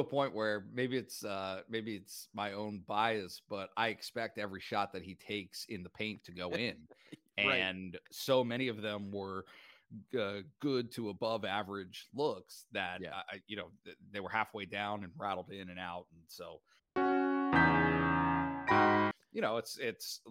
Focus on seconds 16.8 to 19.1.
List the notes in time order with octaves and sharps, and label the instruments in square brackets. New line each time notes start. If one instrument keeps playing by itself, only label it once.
[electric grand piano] C#4 F#4
E2 C#3 C#4 D#4 G6 B6
G#2 F#4 G5 B5 A#6 D7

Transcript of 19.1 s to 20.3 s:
you know it's it's